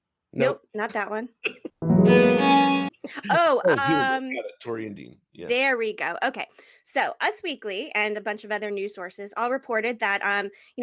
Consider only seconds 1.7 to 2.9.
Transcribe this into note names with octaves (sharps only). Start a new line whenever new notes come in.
E3
F#3
G#3
A#3 B3
C#4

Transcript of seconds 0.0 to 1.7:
nope, nope not that one